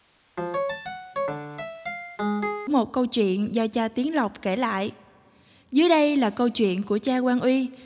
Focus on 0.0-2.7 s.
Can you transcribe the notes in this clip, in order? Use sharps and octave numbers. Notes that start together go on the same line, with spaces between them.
F3
C#5
A5
F#5
C#5
D3
E5
F5
G#3
G#4